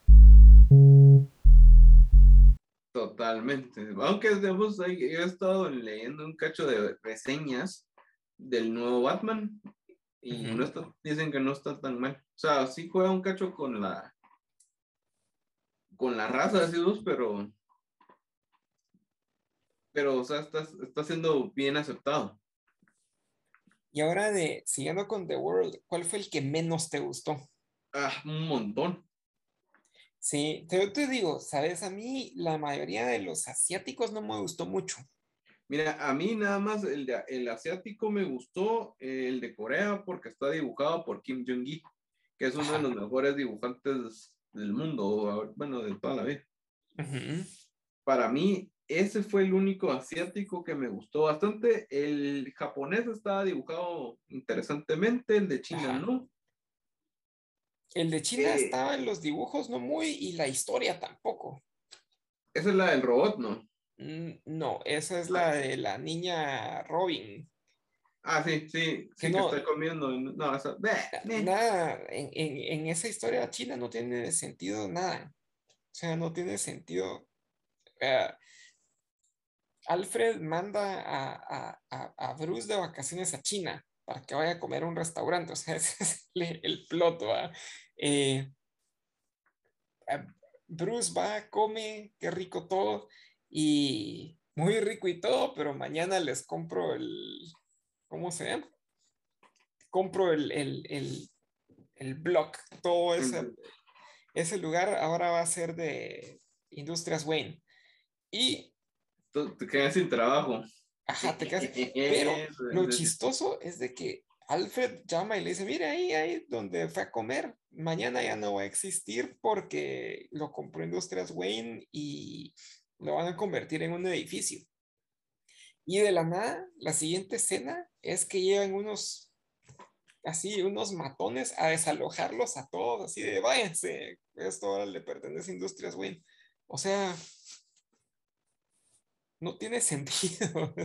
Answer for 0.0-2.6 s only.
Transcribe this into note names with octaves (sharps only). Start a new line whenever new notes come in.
G#1
C#3
E1
F#1